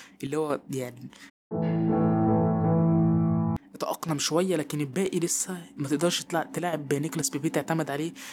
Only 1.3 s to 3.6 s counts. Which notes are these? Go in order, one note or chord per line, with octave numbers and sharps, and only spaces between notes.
A2 E3 A3
A2 E3 A3
A2 E3 A3
A2 E3